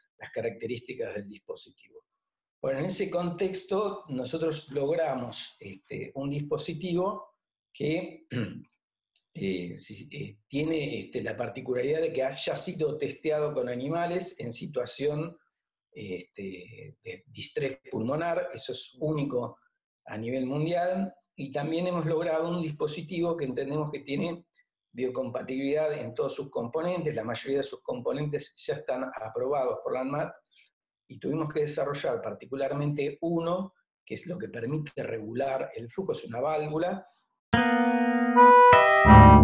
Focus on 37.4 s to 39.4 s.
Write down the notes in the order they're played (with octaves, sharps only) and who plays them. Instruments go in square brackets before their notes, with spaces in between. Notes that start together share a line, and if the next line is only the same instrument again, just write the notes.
[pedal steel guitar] A#3 B3
[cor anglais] B4
[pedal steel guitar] G4 D#5 E5
[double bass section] D2 G#2 [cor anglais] G3